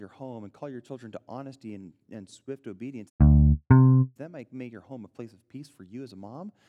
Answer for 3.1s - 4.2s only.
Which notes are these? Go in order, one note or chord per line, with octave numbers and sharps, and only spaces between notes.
D2
C3